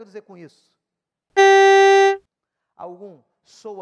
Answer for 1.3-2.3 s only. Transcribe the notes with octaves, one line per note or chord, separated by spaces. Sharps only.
G4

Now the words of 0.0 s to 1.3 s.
dizer com isso?